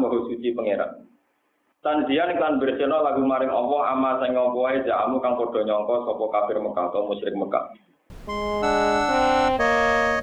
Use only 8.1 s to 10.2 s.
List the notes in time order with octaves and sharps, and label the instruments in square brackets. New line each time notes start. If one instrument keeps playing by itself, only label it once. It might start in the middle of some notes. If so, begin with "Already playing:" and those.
[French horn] G#3 [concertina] C6
[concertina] D4 F#5 E6
[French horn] C4
[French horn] A#3 [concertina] C#5 D#5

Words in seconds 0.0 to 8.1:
maha suci pangeran. Tandian iklan berseno lagu maring Allah ama sing wae jamu kang padha nyangka sapa kafir Mekah atau musyrik Mekah.